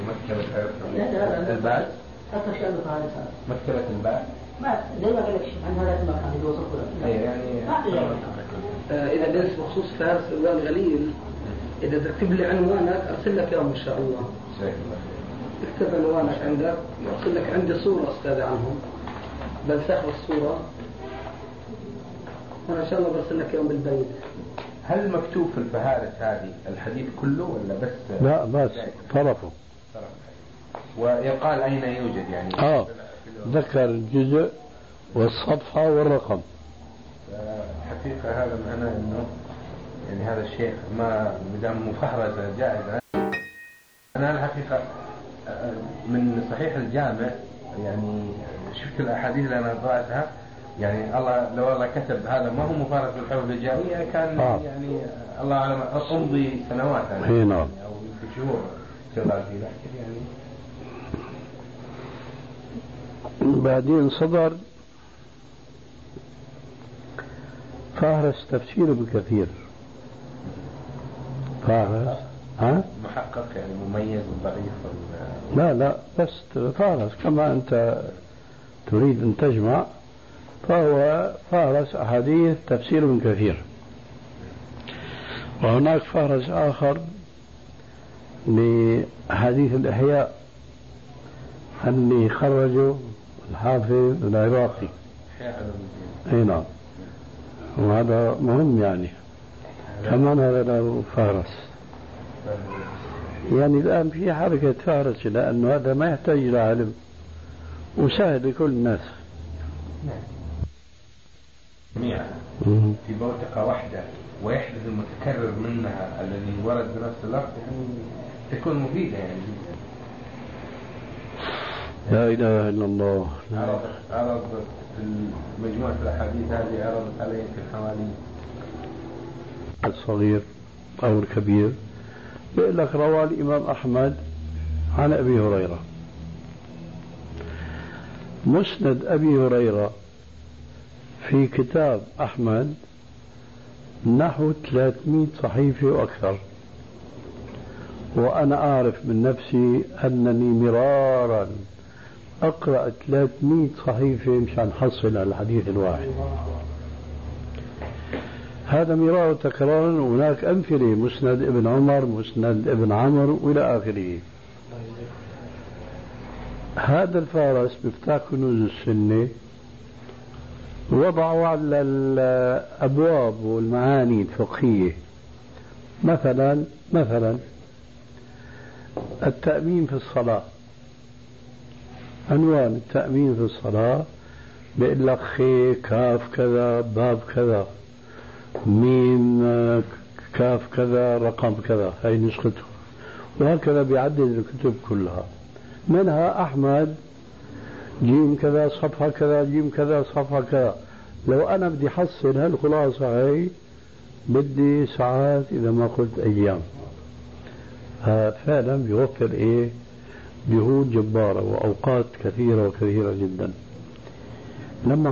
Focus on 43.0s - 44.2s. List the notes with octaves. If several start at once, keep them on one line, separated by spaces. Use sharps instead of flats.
G3 D#4 F#4 G4 A4
A#6 D#7